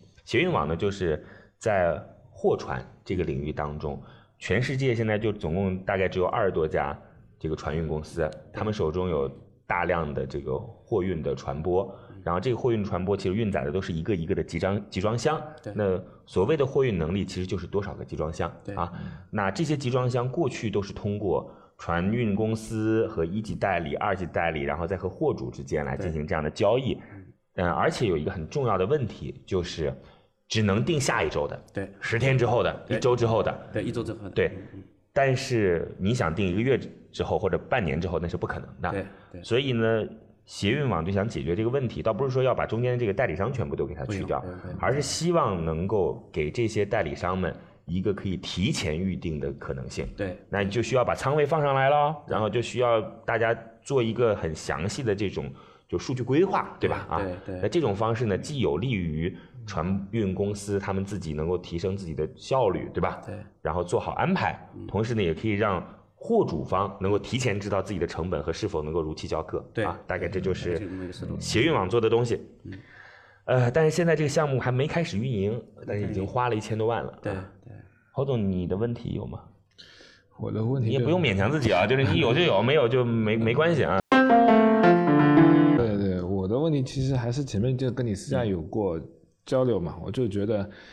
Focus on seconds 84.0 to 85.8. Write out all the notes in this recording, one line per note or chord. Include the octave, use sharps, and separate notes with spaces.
C4
A#3
A3
F3
D3
D3
E3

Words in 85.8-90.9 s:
对对，我的问题其实还是前面就跟你私下有过交流嘛，我就觉得，